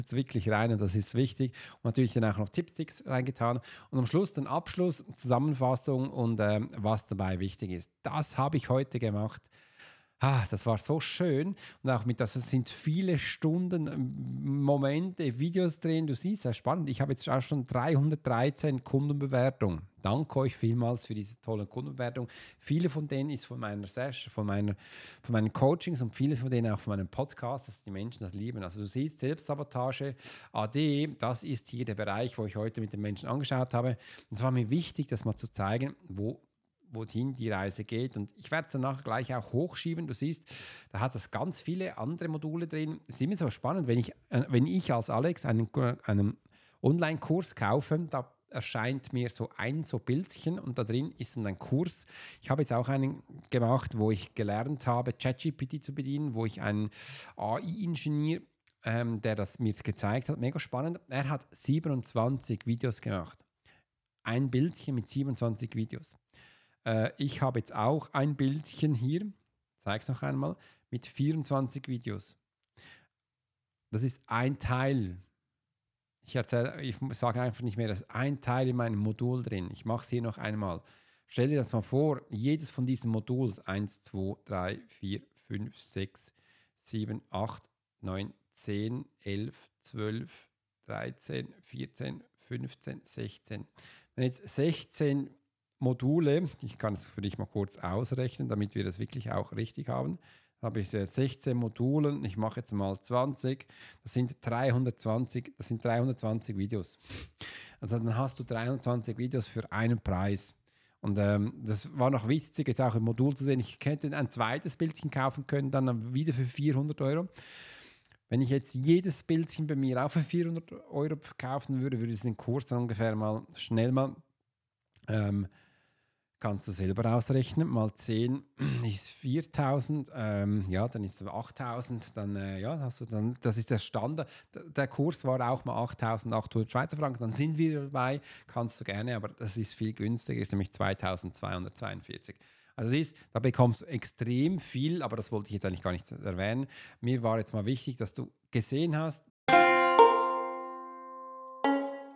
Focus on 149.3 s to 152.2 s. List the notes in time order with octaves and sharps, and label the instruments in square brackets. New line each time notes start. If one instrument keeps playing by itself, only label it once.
[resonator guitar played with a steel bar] C4 F4
[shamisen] A#4
C#4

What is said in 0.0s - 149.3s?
jetzt wirklich rein und das ist wichtig. Und natürlich dann auch noch Tipps reingetan. Und am Schluss dann Abschluss, Zusammenfassung und ähm, was dabei wichtig ist. Das habe ich heute gemacht. Ah, das war so schön. Und auch mit, das sind viele Stunden, ähm, Momente, Videos drin. Du siehst, das ist spannend. Ich habe jetzt auch schon 313 Kundenbewertungen. Danke euch vielmals für diese tolle Kundenbewertung. Viele von denen ist von meiner Session, von, meiner, von meinen Coachings und vieles von denen auch von meinem Podcast, dass die Menschen das lieben. Also du siehst, Selbstsabotage AD, das ist hier der Bereich, wo ich heute mit den Menschen angeschaut habe. Und es war mir wichtig, das mal zu zeigen, wo wohin die Reise geht. Und ich werde es danach gleich auch hochschieben. Du siehst, da hat es ganz viele andere Module drin. Es ist immer so spannend, wenn ich, äh, wenn ich als Alex einen, einen Online-Kurs kaufe, da erscheint mir so ein so Bildchen und da drin ist dann ein Kurs. Ich habe jetzt auch einen gemacht, wo ich gelernt habe, ChatGPT zu bedienen, wo ich einen AI-Ingenieur, ähm, der das mir gezeigt hat, mega spannend. Er hat 27 Videos gemacht. Ein Bildchen mit 27 Videos. Äh, ich habe jetzt auch ein Bildchen hier, zeige es noch einmal, mit 24 Videos. Das ist ein Teil. Ich, erzähle, ich sage einfach nicht mehr, das ist ein Teil in meinem Modul drin. Ich mache es hier noch einmal. Stell dir das mal vor, jedes von diesen Moduls, 1, 2, 3, 4, 5, 6, 7, 8, 9, 10, 11, 12, 13, 14, 15, 16. Wenn jetzt 16 Module, ich kann es für dich mal kurz ausrechnen, damit wir das wirklich auch richtig haben, habe ich 16 Module, ich mache jetzt mal 20, das sind 320, das sind 320 Videos. Also dann hast du 320 Videos für einen Preis. Und ähm, das war noch wichtig, jetzt auch im Modul zu sehen. Ich hätte ein zweites Bildchen kaufen können, dann wieder für 400 Euro. Wenn ich jetzt jedes Bildchen bei mir auch für 400 Euro verkaufen würde, würde es den Kurs dann ungefähr mal schnell mal ähm, kannst du selber ausrechnen. Mal 10 ist 4000, ähm, ja, dann ist es 8000, dann, äh, ja, hast du dann, das ist der Standard. Der Kurs war auch mal 8800 Schweizer Franken, dann sind wir dabei, kannst du gerne, aber das ist viel günstiger, ist nämlich 2242. Also ist, da bekommst du extrem viel, aber das wollte ich jetzt eigentlich gar nicht erwähnen. Mir war jetzt mal wichtig, dass du gesehen hast,